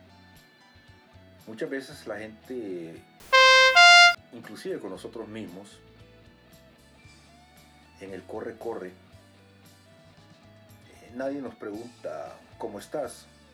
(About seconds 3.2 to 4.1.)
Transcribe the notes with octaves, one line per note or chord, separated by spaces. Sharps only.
C5
F5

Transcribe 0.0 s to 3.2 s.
Muchas veces la gente,